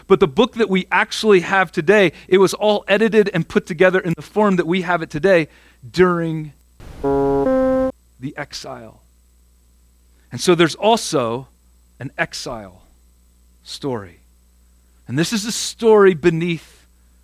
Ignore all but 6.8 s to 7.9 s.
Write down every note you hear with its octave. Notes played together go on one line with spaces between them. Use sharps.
C#3
C4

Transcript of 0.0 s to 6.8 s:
But the book that we actually have today, it was all edited and put together in the form that we have it today during